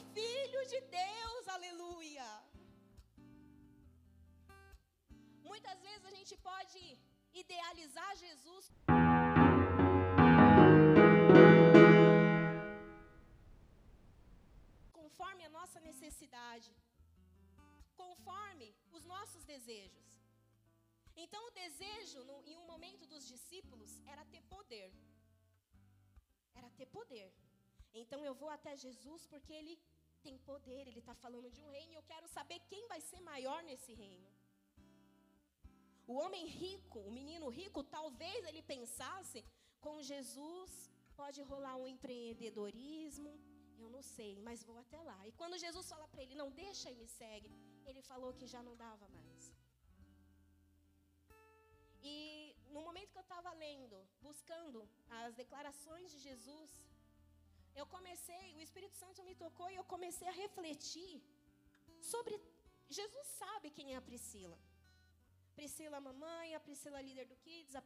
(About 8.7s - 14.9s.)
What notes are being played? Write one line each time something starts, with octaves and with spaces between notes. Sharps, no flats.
E2
E2
F#2
F#2
E2
E2 G#2
D#3 F#3
E3 G#3
F#3
E3 G#3
E3 G#3